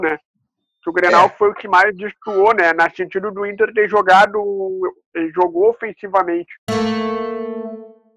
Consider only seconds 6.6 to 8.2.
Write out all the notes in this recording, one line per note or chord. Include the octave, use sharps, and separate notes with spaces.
A3 A#3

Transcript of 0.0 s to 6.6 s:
né? que o Grenal é. foi o que mais destoou, né? Na sentido do Inter ter jogado, jogou ofensivamente.